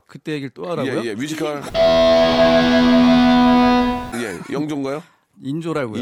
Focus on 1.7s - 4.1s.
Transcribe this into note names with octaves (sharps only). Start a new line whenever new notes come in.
B3 E5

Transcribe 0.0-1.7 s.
그때 얘기를 또 하라고요. 예, 예. 뮤지컬,